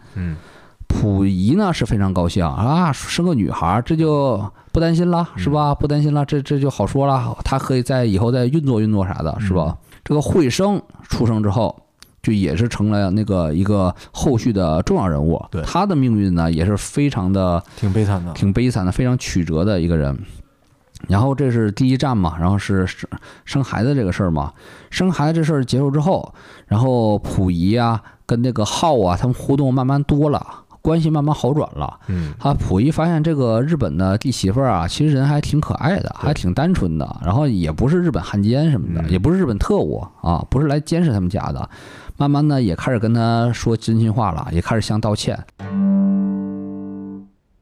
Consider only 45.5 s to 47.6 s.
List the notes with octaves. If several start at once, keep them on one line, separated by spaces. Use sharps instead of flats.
G2 D3